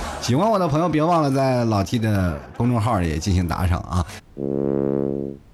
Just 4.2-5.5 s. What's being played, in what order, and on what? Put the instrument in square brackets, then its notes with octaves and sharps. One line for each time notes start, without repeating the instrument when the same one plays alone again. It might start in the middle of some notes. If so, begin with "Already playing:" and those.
[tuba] C#2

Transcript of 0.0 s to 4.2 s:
喜欢我的朋友，别忘了在老 T 的公众号也进行打赏啊！